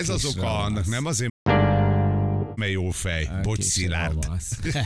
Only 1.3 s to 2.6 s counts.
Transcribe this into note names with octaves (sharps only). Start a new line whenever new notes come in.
G1 G#2 A#3 D4 D5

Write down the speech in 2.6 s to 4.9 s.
mert jó fej. A Bocs, kis szilárd.